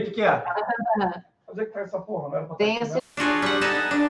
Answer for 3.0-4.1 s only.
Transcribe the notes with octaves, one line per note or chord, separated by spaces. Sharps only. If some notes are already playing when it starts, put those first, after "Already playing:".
D4 F4 F#4 G#4
G3 F#5
B3 D#4 A4 G#5 A5
D4